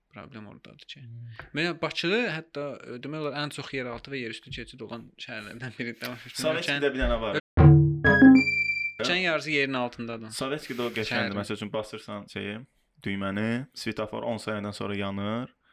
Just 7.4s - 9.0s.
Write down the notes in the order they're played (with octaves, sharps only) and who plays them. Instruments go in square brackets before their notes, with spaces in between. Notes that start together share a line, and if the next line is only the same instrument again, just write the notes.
[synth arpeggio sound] E2 A2 D3
[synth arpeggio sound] F2 C#3 G3 [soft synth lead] G#6
[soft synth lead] C4
D7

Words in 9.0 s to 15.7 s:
ölkənin ya. yarısı yerin altındadır. Sovetskidə o qəşəngdir. Məsəl üçün basırsan şeyi, düyməni, svetofor 10 sayədən sonra yanır.